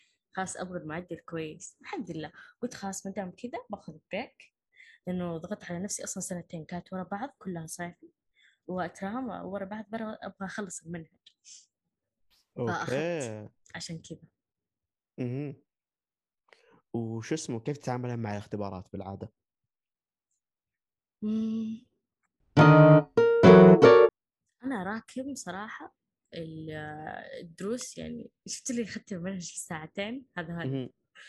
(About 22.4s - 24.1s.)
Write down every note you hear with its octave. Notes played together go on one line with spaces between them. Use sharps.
D3 D#3 D#5
A#4
E3 F#3 F#4 A4 A#4
F#4 A4 A#4 C#5 D5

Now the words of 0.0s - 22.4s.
خلاص أبغى المعدل كويس الحمد لله قلت خلاص ما دام كذا باخذ break لأنه ضغطت على نفسي أصلا سنتين كانت ورا بعض كلها صيفي وأترام ورا بعض برا أبغى أخلص المنهج okay. عشان كذا. أها. وش اسمه؟ كيف تتعاملين مع الاختبارات بالعادة؟ مم.